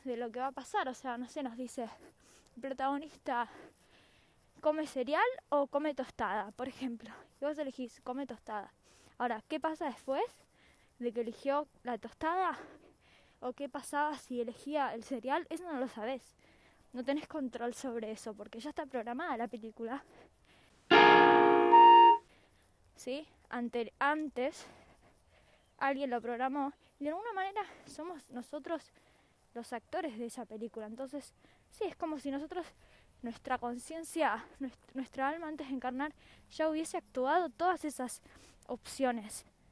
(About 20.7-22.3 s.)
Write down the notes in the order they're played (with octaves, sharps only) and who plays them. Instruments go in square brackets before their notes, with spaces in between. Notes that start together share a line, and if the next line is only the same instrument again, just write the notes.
[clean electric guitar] F4 G#4 A#4
[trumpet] A#5